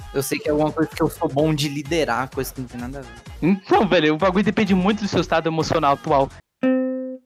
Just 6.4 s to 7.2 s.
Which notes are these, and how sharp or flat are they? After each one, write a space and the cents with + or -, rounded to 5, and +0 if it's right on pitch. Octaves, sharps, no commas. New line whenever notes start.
C4 -20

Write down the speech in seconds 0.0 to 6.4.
Eu sei que é alguma coisa que eu sou bom de liderar, coisa que não tem nada a ver. Então, velho, o bagulho depende muito do seu estado emocional atual.